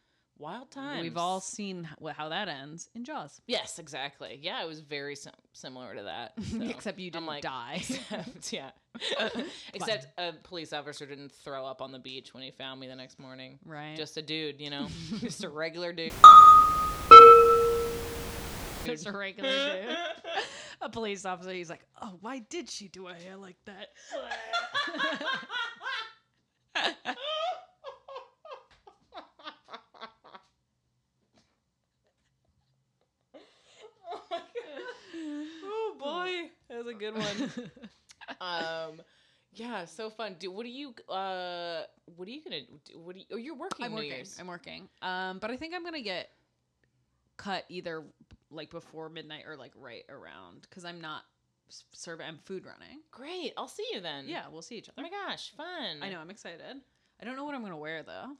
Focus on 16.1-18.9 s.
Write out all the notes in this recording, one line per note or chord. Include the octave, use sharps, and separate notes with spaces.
D#6
A#4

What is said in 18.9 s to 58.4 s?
Just a regular dude. a police officer. He's like, oh, why did she do her hair like that? Oh boy, that was a good one. um, yeah, so fun. Do what are you? Uh, what are you gonna? do? What are you? Oh, you're working I'm New working. Year's. I'm working. Um, but I think I'm gonna get cut either like before midnight or like right around because I'm not serving. I'm food running. Great. I'll see you then. Yeah, we'll see each other. Oh my gosh, fun. I know. I'm excited. I don't know what I'm gonna wear though.